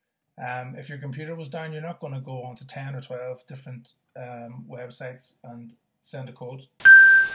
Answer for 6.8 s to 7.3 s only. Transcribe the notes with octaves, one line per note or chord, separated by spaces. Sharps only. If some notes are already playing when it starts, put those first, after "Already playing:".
G6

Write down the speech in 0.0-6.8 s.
um, if your computer was down, you're not going to go on to ten or twelve different um, websites and send a code